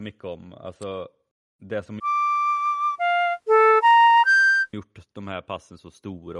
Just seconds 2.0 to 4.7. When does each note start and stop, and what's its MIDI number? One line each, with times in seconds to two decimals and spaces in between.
2.02 2.95 86
2.99 3.33 77
3.48 3.78 69
3.82 4.22 82
4.25 4.62 91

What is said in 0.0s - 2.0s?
mycket om, alltså det som